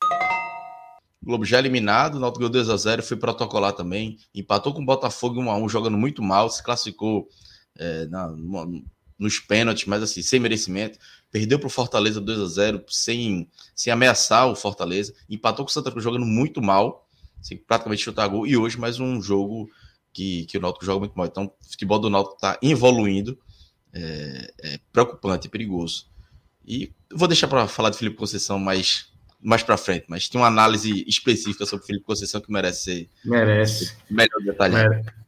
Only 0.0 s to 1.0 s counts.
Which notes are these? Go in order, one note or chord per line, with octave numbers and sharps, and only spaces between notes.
D#6
F5
F#5
A#5